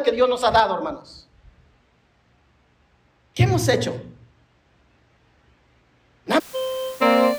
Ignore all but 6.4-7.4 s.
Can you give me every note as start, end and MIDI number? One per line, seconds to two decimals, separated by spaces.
6.54 6.91 72
7.02 7.28 58
7.02 7.28 60
7.02 7.35 74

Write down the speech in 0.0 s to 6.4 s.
que Dios nos ha dado, hermanos? ¿Qué hemos hecho? Nada